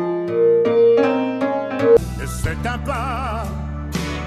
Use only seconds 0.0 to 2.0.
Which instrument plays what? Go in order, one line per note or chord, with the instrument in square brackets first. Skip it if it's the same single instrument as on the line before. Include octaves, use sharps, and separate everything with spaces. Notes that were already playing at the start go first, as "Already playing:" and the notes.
Already playing: [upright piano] F3 [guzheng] G#3
[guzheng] A#2
[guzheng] A#2 [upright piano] A#3
[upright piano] C#4
[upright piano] C4 [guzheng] D#4
[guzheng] G#3 [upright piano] C#4
[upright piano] C4
[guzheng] A#2 [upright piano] C#4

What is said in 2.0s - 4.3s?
ne s'éteint pas,